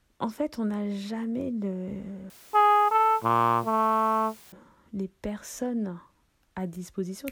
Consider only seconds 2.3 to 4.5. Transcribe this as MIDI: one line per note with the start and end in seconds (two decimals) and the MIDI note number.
2.55 2.90 68
2.91 3.16 69
3.23 3.59 46
3.65 4.28 57